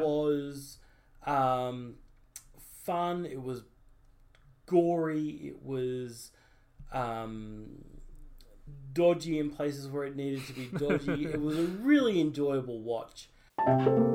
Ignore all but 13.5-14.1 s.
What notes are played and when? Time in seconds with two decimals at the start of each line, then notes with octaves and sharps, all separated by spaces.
13.58 A5
13.66 C3 E5 G5
13.86 A4 C5
13.97 A#3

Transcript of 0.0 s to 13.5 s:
was um, fun. It was gory. It was um, dodgy in places where it needed to be dodgy. it was a really enjoyable watch.